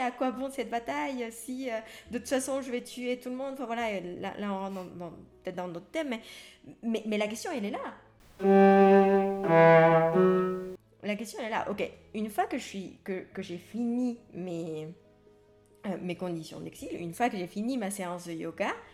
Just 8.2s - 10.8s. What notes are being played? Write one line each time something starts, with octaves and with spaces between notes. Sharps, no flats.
G3
E3
F#3